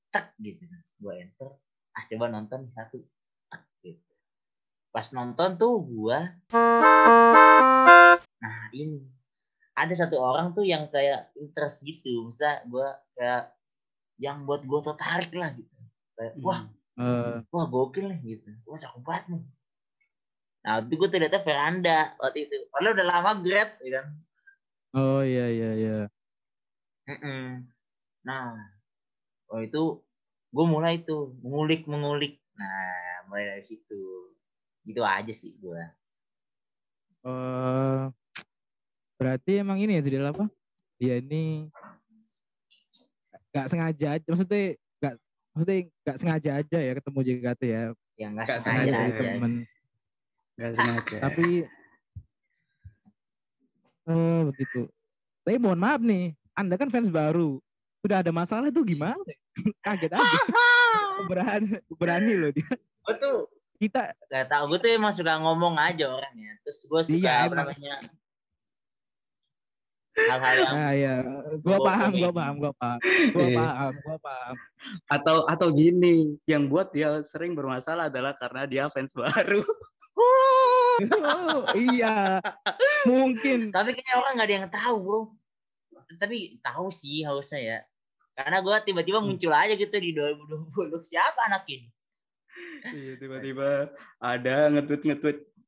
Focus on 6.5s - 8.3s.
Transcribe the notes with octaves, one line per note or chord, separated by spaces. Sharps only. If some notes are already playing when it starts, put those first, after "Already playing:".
A#3
D#4 A4 C5
A#3
D#4 A4 C5
C4
F4 C5 F5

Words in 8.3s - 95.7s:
nah ini. Ada satu orang tuh yang kayak interest gitu. Misalnya gua kayak yang buat gua tertarik lah gitu. Kayak Hmm. wah Eh, wah gokil nih gitu. Wah cakep banget nih. Nah waktu itu gue ternyata veranda waktu itu. Padahal udah lama grad ya kan oh iya iya iya. Mm-mm. Nah, oh itu gue mulai tuh mengulik mengulik. Nah, mulai dari situ. Gitu aja sih gue. Eh berarti emang ini ya jadi apa? Dia ini nggak sengaja aja, maksudnya nggak maksudnya nggak sengaja aja ya ketemu JKT ya, Yang nggak sengaja sengaja aja. temen. Gak sengaja. Tapi oh begitu. Tapi mohon maaf nih, Anda kan fans baru, udah ada masalah tuh gimana? Kaget aja. berani, berani loh dia. Gue tuh Kita gak tau. Gue tuh emang suka ngomong aja orangnya. Terus gue suka Iya, namanya. hal-hal yang Nah, ya, gua paham, gua paham, gua paham, gua Iya. paham, gua paham. Atau atau gini, yang buat dia sering bermasalah adalah karena dia fans baru. Oh, iya, mungkin. tapi kayaknya orang nggak ada yang tahu bro tapi tahu sih harusnya ya karena gue tiba-tiba Hmm. muncul aja gitu di 2020 siapa anak ini Iya, tiba-tiba ada nge-tweet-nge-tweet